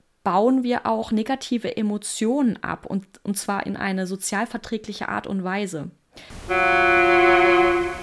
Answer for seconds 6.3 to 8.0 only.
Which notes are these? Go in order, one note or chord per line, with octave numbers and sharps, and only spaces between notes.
F#3 F4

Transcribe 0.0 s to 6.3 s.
bauen wir auch negative Emotionen ab und, und zwar in eine sozialverträgliche Art und Weise.